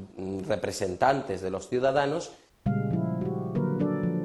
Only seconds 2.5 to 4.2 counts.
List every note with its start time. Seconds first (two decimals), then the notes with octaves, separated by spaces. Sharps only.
2.66 A#2 C#3 G3 G#3 F5
2.91 F3 E4
3.21 F#4 G4
3.55 D3 F#3 A#3 A#4 B4
3.79 F#3 D4 A4 D5
4.03 F3